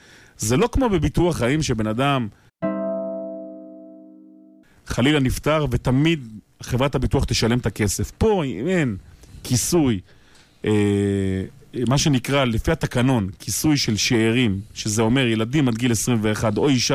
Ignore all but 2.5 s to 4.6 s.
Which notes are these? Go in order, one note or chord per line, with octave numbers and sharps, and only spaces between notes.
G3 C4 D#4 E5